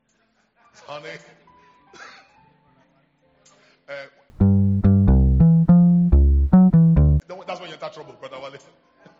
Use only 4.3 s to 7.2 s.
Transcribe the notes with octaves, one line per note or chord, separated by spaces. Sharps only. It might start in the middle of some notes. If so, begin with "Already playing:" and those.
G2
G2
C2
E3
F3
C#2
F#3
E3
D2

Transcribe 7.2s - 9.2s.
that's when you enter trouble, brother Wale.